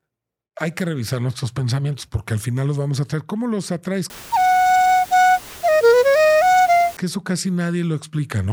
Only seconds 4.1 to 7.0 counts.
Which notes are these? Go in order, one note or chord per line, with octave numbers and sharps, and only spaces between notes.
A#5
F#5
F#5
F5
D#5
A#4
B4
C#5
D#5
F#5
F5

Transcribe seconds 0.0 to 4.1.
hay que revisar nuestros pensamientos porque al final los vamos a traer. ¿Cómo los atraes?